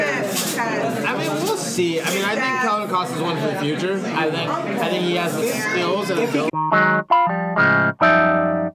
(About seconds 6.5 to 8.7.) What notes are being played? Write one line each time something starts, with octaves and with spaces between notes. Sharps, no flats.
D#3
D#3 F#3 G#3 D#4
F4 F5 B5
F3 G3
A2 C#3 F3 G#3
F#2 F3 G3 D#4 D5 E5